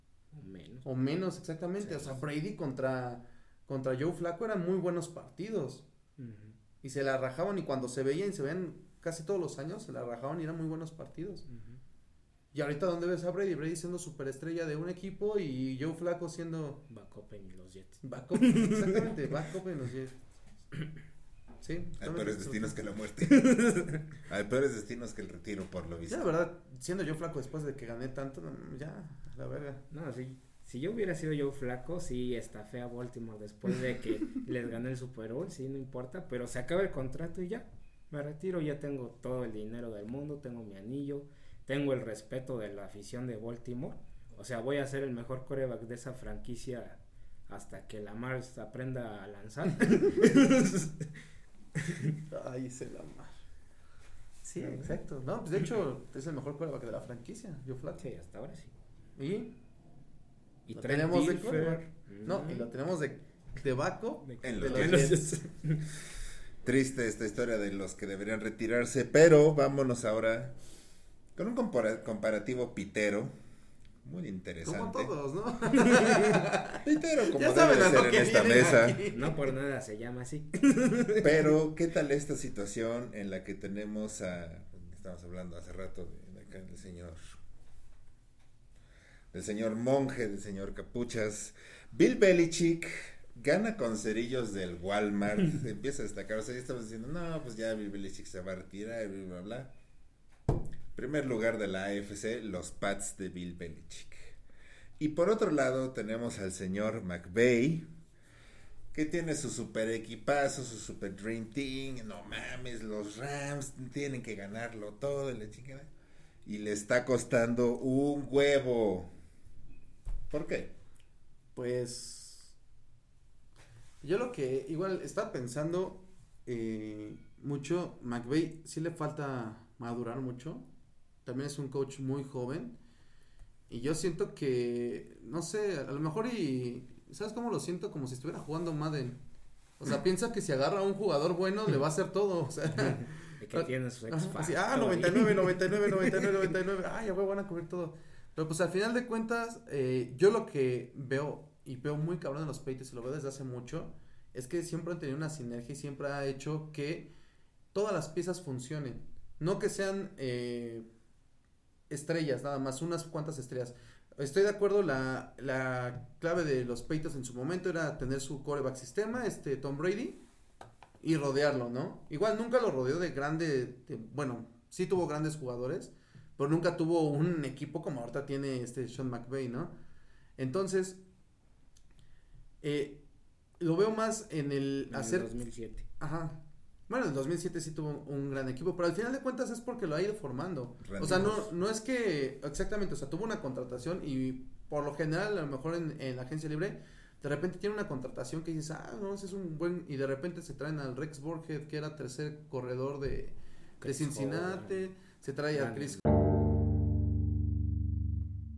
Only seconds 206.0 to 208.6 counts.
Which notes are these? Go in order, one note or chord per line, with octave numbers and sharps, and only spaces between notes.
D2 G2